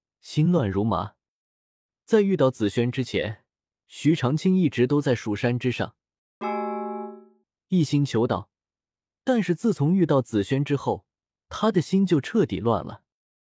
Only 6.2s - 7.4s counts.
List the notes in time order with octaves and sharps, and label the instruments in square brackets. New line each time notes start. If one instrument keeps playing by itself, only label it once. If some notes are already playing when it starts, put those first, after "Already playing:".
[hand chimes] A3 F#4 G4 G#5 E6